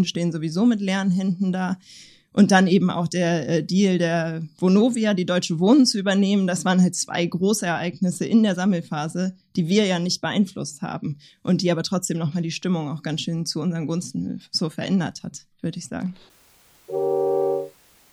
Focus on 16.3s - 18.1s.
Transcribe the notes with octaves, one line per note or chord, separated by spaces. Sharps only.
D3 G4 A#4 C#5